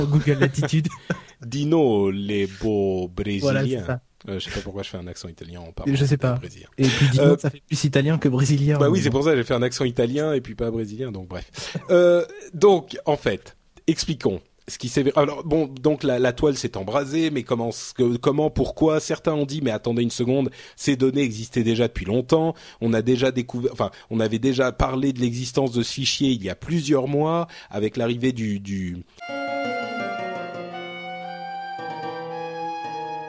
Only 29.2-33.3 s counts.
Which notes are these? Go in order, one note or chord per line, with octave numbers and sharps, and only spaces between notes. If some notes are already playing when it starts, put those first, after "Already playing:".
Already playing: F5
C#4
C#4
B3
A3
G3
F#3
F3
F3
F#5
G5
E3
D#3
E3
G#5
D#3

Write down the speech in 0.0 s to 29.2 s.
Google Latitude. Dino, les beaux Brésiliens. Voilà. Euh, je sais pas pourquoi je fais un accent italien en parlant. Je sais pas. Brésilien. Et puis dis euh, ça fait plus italien que brésilien. Bah oui, c'est pour ça que j'ai fait un accent italien et puis pas brésilien, donc bref. euh, donc en fait, expliquons ce qui s'est alors bon donc la, la toile s'est embrasée mais comment comment pourquoi? Certains ont dit mais attendez une seconde ces données existaient déjà depuis longtemps on a déjà découvert enfin on avait déjà parlé de l'existence de ce fichier il y a plusieurs mois avec l'arrivée du, du